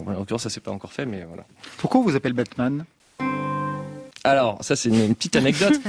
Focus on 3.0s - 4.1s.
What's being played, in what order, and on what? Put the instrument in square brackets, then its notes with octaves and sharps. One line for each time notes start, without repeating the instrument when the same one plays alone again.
[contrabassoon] G1 [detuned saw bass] D3 [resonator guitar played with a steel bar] C4 [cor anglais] C5